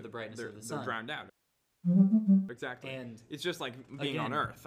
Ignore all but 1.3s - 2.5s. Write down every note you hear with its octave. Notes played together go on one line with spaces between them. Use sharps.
F3
G3
A3
G3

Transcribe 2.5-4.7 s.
Exactly. And it's just like being on Earth.